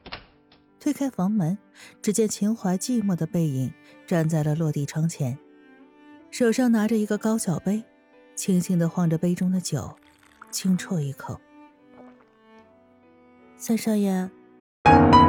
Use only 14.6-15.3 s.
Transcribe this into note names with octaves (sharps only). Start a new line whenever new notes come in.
F#1 E2 D#3 A#3 C#4 G#5
B5